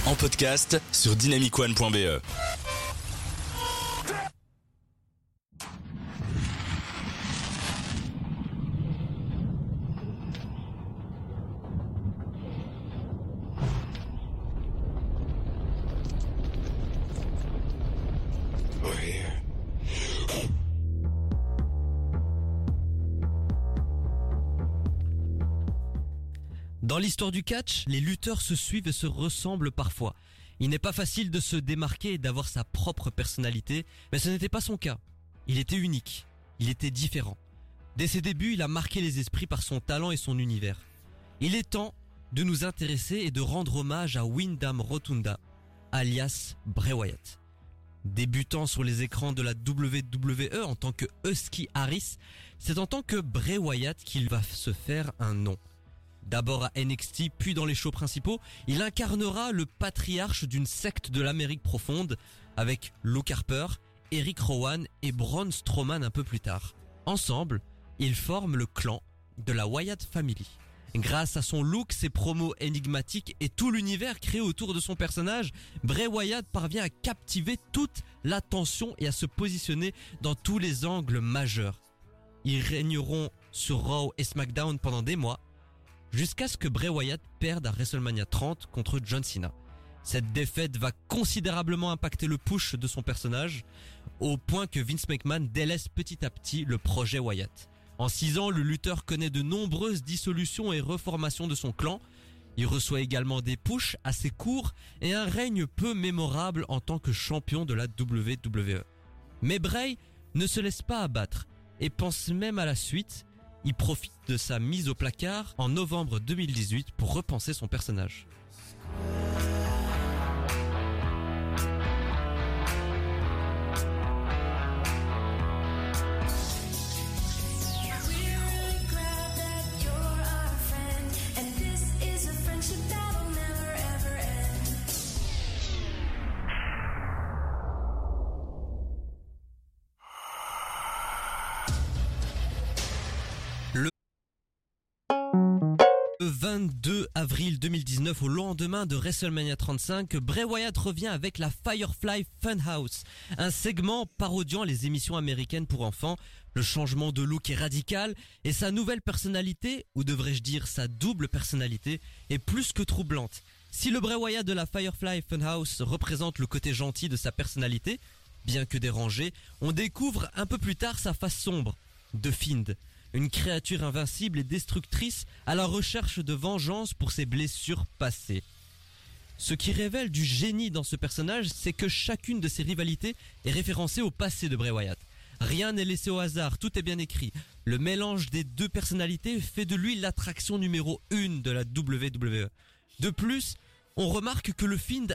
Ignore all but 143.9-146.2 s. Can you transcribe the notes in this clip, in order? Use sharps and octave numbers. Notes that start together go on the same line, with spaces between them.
C#4
F#3
D#3
A#4 C5 C#5 F#5